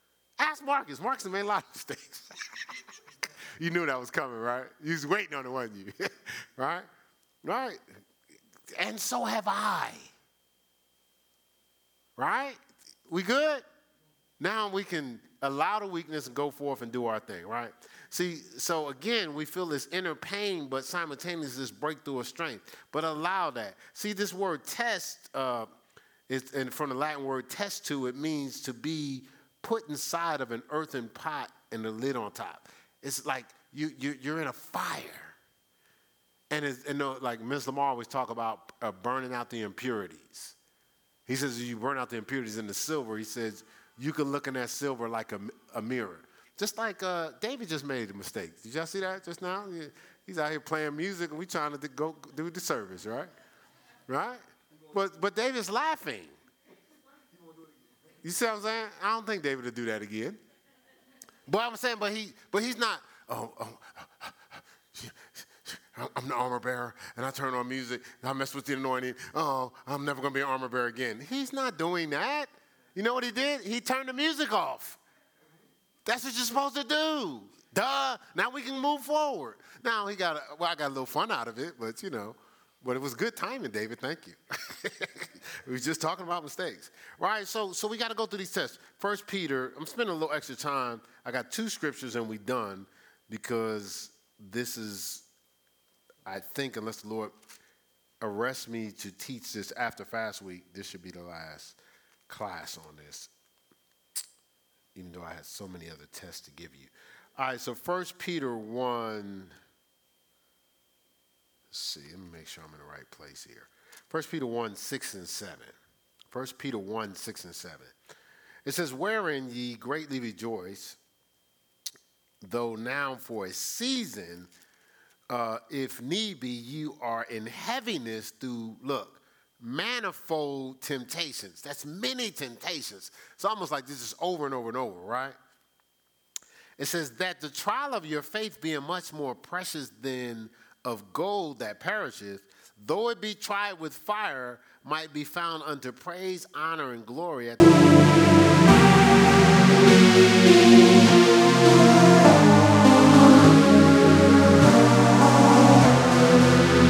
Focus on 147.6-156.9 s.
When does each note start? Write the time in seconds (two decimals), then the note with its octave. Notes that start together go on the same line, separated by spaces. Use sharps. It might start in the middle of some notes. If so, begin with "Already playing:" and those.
Already playing: G2 D3 F3 E4
148.67 E2 C#3 F#3 A#3 G4
149.27 G4
149.86 A2 F#3 A#3 F#4
150.16 F#4
150.46 F4
151.06 C3 F3 A#3
151.65 E4
152.24 G#2 D#3 G#3 D4
152.84 C4
153.13 C#4
153.43 F#2 D#3 G#3
154.61 B2 G3 A#3 D4
155.21 C#4
155.51 B3
155.80 E2 C3 F3 B3
156.11 B3
156.40 B3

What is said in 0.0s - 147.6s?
Ask Marcus. Marcus made a lot of mistakes. you knew that was coming, right? You was waiting on it, wasn't you? right? Right? And so have I. Right? We good? Now we can allow the weakness and go forth and do our thing, right? See, so again, we feel this inner pain, but simultaneously this breakthrough of strength. But allow that. See, this word test, uh, is, and from the Latin word testu, it means to be put inside of an earthen pot and the lid on top. It's like you, you, are in a fire. And, it's, and like Ms. Lamar always talk about uh, burning out the impurities. He says, you burn out the impurities in the silver. He says, you can look in that silver like a, a mirror. Just like uh, David just made a mistake. Did y'all see that just now? He's out here playing music and we trying to go do the service, right? Right? But, but David's laughing. You see what I'm saying? I don't think David will do that again. But I'm saying, but he, but he's not. Oh oh, oh, oh, I'm the armor bearer, and I turn on music. I mess with the anointing. Oh, I'm never to be an armor bearer again. He's not doing that. You know what he did? He turned the music off. That's what you're supposed to do. Duh. Now we can move forward. Now he got, a, well, I got a little fun out of it, but you know, but it was good timing, David. Thank you. we was just talking about mistakes, right? So, so we got to go through these tests. First Peter. I'm spending a little extra time. I got two scriptures and we done because this is, I think, unless the Lord arrests me to teach this after fast week, this should be the last class on this, even though I had so many other tests to give you. All right, so First Peter 1, let's see, let me make sure I'm in the right place here. 1 Peter 1, 6 and 7. 1 Peter 1, 6 and 7. It says, Wherein ye greatly rejoice, though now for a season, uh, if need be, you are in heaviness through, look, manifold temptations. That's many temptations. It's almost like this is over and over and over, right? It says that the trial of your faith being much more precious than of gold that perisheth, though it be tried with fire, might be found unto praise, honor, and glory at